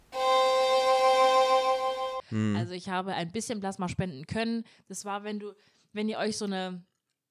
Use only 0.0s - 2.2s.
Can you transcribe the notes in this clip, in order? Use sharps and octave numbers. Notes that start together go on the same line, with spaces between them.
C5 G5